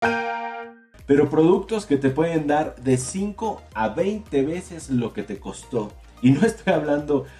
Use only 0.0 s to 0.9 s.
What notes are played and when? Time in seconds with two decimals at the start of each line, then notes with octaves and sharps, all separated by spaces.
0.02 A#3 A#4 G5 G6 D#7